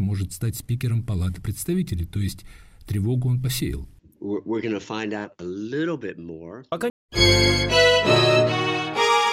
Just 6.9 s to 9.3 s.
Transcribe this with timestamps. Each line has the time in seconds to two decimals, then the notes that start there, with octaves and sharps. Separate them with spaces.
7.14 G1 F3 G#6 C7 C#7
7.70 B4 E5 B5 F#6
8.05 A#2 D3 F#3 D#5 E6
8.45 D#3 F#4
8.96 G#4 A#4 A#5 D6 G#6